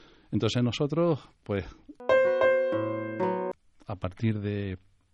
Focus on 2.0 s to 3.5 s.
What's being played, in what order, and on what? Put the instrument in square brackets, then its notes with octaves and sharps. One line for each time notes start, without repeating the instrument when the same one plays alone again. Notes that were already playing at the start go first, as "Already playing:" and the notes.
Already playing: [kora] B3
[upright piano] C5
[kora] F#4 B4
[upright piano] C5
[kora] A2
F#3 B3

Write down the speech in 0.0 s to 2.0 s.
Entonces nosotros, pues,